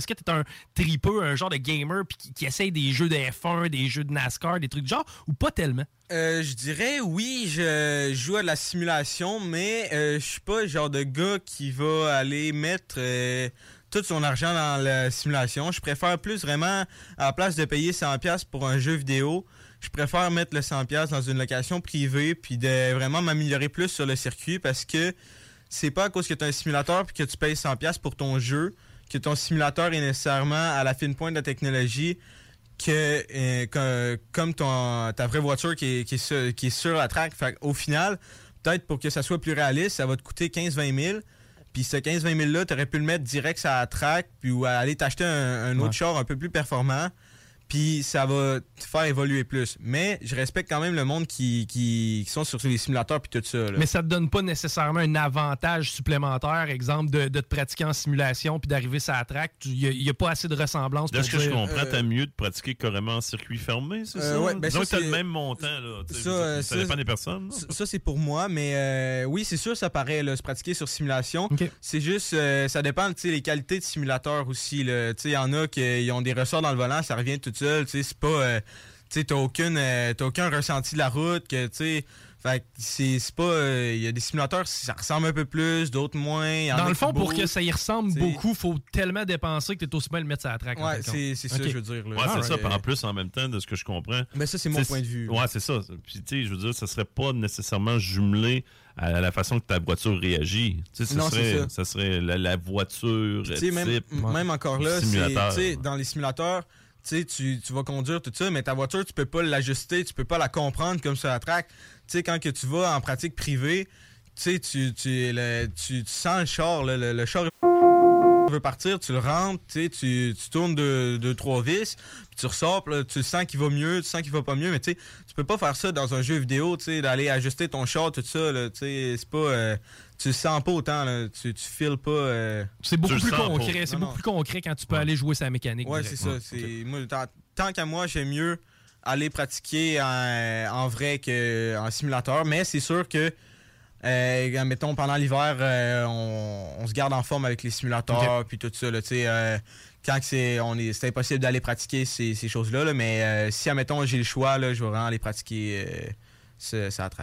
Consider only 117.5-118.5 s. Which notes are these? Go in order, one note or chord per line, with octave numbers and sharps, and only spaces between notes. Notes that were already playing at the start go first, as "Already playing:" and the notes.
F4
F4
F4
F4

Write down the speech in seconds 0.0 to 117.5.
Est-ce que tu es un tripeux, un genre de gamer puis qui, qui essaye des jeux de F1, des jeux de NASCAR, des trucs du genre, ou pas tellement? Euh, je dirais oui, je joue à de la simulation, mais euh, je suis pas le genre de gars qui va aller mettre euh, tout son argent dans la simulation. Je préfère plus vraiment, à la place de payer 100$ pour un jeu vidéo, je préfère mettre le 100$ dans une location privée puis de vraiment m'améliorer plus sur le circuit parce que c'est pas à cause que tu as un simulateur puis que tu payes 100$ pour ton jeu que ton simulateur est nécessairement à la fine pointe de la technologie que, euh, que- comme ton, ta vraie voiture qui est, qui est, sur, qui est sur la track. Fait au final, peut-être pour que ça soit plus réaliste, ça va te coûter 15-20 000. Puis ce 15-20 000 là, tu aurais pu le mettre direct sur la track, puis ou aller t'acheter un, un autre Ouais. char un peu plus performant. Puis ça va te faire évoluer plus. Mais je respecte quand même le monde qui, qui, qui sont sur les simulateurs puis tout ça. là. Mais ça te donne pas nécessairement un avantage supplémentaire, exemple, de, de te pratiquer en simulation puis d'arriver sur la track. Il n'y a, pas assez de ressemblance De pour ce que je comprends, euh, t'as mieux de pratiquer carrément en circuit fermé, c'est Euh, ça? ouais, ben ça, que t'as le même montant, là. Ça, euh, ça ça, dépend des personnes. là. Ça, ça, c'est pour moi, mais euh, oui, c'est sûr, ça paraît, là, se pratiquer sur simulation. Ok. C'est juste, euh, ça dépend, tu sais, les qualités de simulateur aussi, là. Tu sais, il y en a qui ont des ressorts dans le volant, ça revient tout seul, tu sais, c'est pas, euh, tu sais, t'as aucune, euh, t'as aucun ressenti de la route, que, tu sais, fait que c'est c'est pas, euh, il y a des simulateurs, ça ressemble un peu plus, d'autres moins. Dans le fond, pour que ça y ressemble C'est- beaucoup, faut tellement dépenser que tu es aussi bien le mettre sur la fin Ouais, c'est c'est ça, Ok. je veux dire, là. Ouais, c'est ça. Puis En plus, en même temps, de ce que je comprends. Mais ça, c'est mon point de vue. Ouais, c'est ça. Puis, tu sais, je veux dire, ça serait pas nécessairement jumelé à la façon que ta voiture réagit. Tu sais, ça Non, c'est serait, ça. ça serait la, la voiture Tu sais, même, type. m- même encore là, c'est, Simulateur. tu sais, dans les simulateurs, tu tu tu vas conduire tout ça, mais ta voiture, tu peux pas l'ajuster, tu peux pas la comprendre comme sur la track. Tu sais, quand que tu vas en pratique privée, tu sais, tu, tu, le- tu, tu sens le char, là, le, le char il